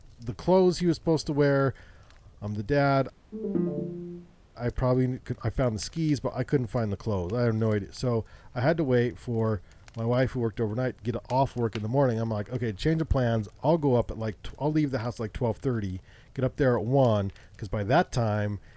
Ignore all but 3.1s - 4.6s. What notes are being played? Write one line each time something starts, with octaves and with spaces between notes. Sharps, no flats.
A3
G3
F3
D3
F3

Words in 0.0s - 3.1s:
the clothes he was supposed to wear. I'm the dad.